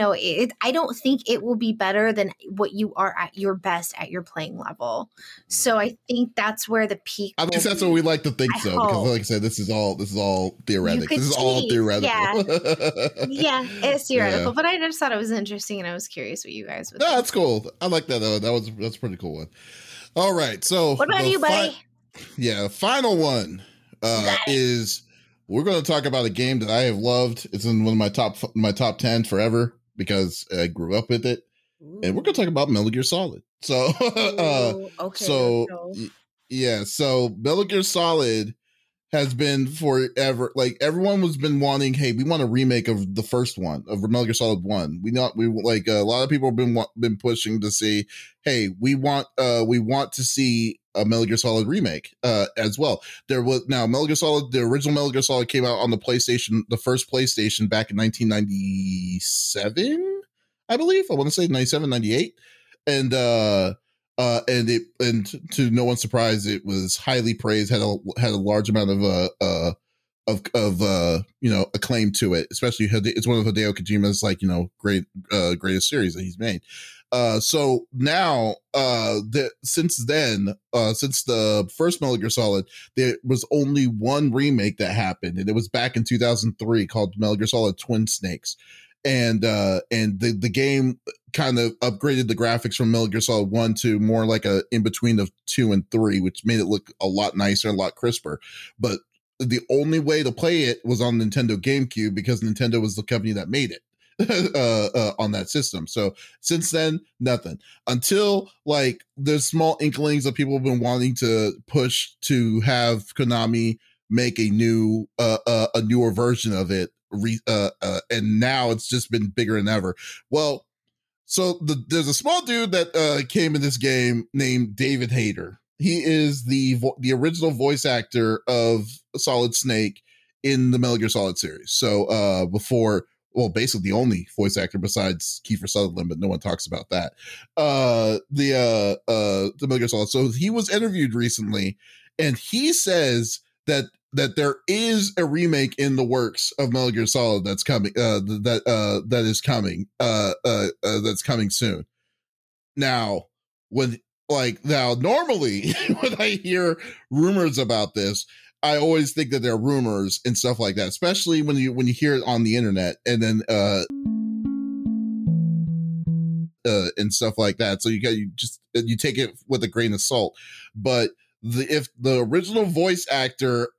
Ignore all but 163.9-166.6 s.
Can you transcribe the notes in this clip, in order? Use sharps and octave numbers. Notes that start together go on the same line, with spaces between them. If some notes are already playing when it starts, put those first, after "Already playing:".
Already playing: C#4
A3
C#4
A3
E3
E3
E3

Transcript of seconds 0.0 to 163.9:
know it, I don't think it will be better than what you are at your best at your playing level. So I think that's where the peak. i will that's be. what we like to think I so. Because, like I said, this is all this is all theoretical This is all theoretical. yeah, it's theoretical, Yeah. but I just thought it was interesting, and I was curious what you guys would. No, that's cool. I like that though. That was that's a pretty cool one. All right, so What about you, buddy? fi- yeah, final one uh, is we're going to talk about a game that I have loved. It's in one of my top my top ten forever because I grew up with it, and we're going to talk about Metal Gear Solid. So, uh, okay. so yeah, so Metal Gear Solid has been forever. Like everyone was been wanting, hey, we want a remake of the first one of Metal Gear Solid One. We not we like a lot of people have been been pushing to see, hey, we want uh we want to see a Metal Gear Solid remake uh as well. There was now Metal Gear Solid, the original Metal Gear Solid came out on the PlayStation, the first PlayStation back in 1997, I believe. I want to say 97, 98. And uh uh, and it, and to no one's surprise, it was highly praised. had a had a large amount of uh, uh of of uh you know acclaim to it. Especially it's one of Hideo Kojima's like you know great uh greatest series that he's made. Uh, so now uh the since then uh since the first Metal Gear Solid, there was only one remake that happened, and it was back in 2003 called Metal Gear Solid Twin Snakes. And uh and the the game kind of upgraded the graphics from Metal Gear Solid 1 to more like a in between of 2 and 3, which made it look a lot nicer, a lot crisper. But the only way to play it was on Nintendo GameCube because Nintendo was the company that made it. uh, uh, on that system. So since then, nothing until like there's small inklings that people have been wanting to push to have Konami make a new, uh, uh a newer version of it. Re, uh, uh, and now it's just been bigger than ever. Well, so the, there's a small dude that uh, came in this game named David Hayter. He is the vo- the original voice actor of Solid Snake in the Metal Gear Solid series. So uh, before, well, basically the only voice actor besides Kiefer Sutherland, but no one talks about that. Uh, the uh, uh, the Metal Gear Solid. So he was interviewed recently, and he says that that there is a remake in the works of Metal Gear Solid that's coming. Uh, that uh, that is coming. Uh, uh, uh, that's coming soon. Now, when like now, normally when I hear rumors about this, I always think that they're rumors and stuff like that. Especially when you when you hear it on the internet and then uh,